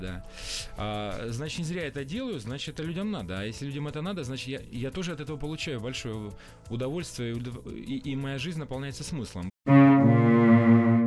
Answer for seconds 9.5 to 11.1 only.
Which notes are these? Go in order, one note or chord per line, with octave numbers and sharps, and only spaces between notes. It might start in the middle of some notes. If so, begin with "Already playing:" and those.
C#3
A#2